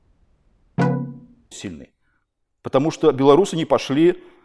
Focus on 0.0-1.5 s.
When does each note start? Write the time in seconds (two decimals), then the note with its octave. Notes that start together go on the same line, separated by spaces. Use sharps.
0.78 C#3 F3 A#3 B3 C#4 B4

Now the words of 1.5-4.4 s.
сильны. Потому что белорусы не пошли